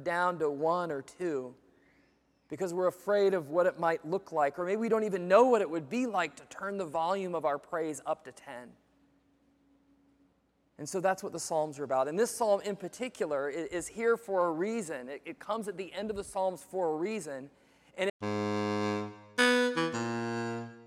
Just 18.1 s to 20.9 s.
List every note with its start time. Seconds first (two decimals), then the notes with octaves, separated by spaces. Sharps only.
18.22 G#2
19.38 B3
19.76 E3
19.94 A#2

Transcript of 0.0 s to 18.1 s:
down to one or two because we're afraid of what it might look like, or maybe we don't even know what it would be like to turn the volume of our praise up to 10. And so that's what the Psalms are about. And this psalm in particular is here for a reason. It, comes at the end of the Psalms for a reason, and